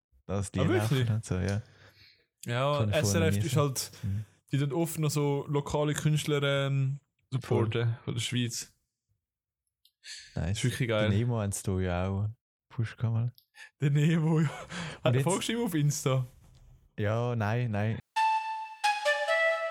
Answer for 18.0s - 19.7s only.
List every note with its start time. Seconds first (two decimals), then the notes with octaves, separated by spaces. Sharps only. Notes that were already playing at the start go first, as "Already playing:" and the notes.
18.16 A5
18.84 G#5
19.05 D5
19.28 E5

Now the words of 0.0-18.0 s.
das die Ah, wirklich? und so, ja. Ja, SRF ist halt, Mhm. die dann oft noch so lokale Künstler ähm, supporten von der Schweiz. Nice. ist wirklich Der geil. Nemo haben sie da ja auch Push mal. Der Nemo, ja. Hat er jetzt- folgst du ihm auf Insta? Ja, nein, nein.